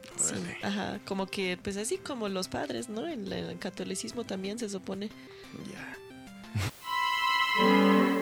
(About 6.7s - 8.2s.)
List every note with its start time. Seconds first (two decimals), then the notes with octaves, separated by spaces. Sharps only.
6.84 B5 C6 E6
7.55 G3 B3 C#4 A4